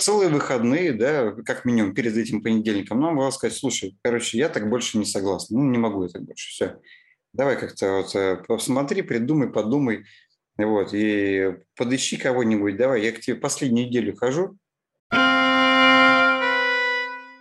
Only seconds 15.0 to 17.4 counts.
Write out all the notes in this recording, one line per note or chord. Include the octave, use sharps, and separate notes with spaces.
C4 F5
B4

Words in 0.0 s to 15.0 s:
целые выходные, да, как минимум перед этим понедельником. Нам могла сказать, слушай, короче, я так больше не согласна, ну не могу я так больше, все. Давай как-то вот э, посмотри, придумай, подумай, вот, и подыщи кого-нибудь, давай, я к тебе последнюю неделю хожу,